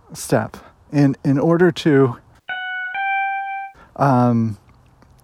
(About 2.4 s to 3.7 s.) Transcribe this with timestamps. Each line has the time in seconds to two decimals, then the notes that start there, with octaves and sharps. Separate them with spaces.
2.49 F#5
2.94 G5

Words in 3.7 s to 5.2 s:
um,